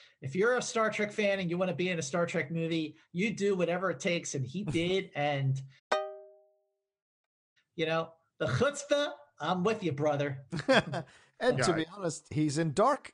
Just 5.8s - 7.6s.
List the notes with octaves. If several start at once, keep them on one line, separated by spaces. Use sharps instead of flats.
G4 D#5